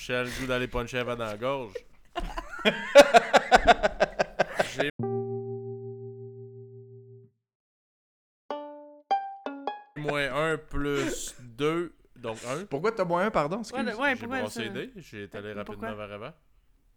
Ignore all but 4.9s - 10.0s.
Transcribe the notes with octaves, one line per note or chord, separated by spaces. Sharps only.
A#2 G4
D4
G5
C#4
G#5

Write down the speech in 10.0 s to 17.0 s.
moins 1 plus 2, donc 1. Pourquoi t'as moins un, pardon? excuse? Ouais, j'ai brassé ça? j'ai été allé rapidement pourquoi? vers Eva.